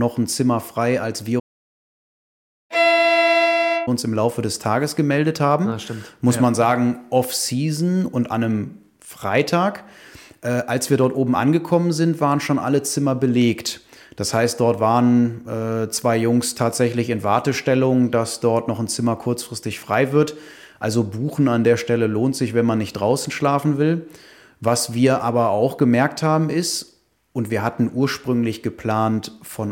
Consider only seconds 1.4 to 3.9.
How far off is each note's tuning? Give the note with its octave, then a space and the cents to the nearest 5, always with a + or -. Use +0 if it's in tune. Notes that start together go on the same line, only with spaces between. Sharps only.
E4 +0 E5 +45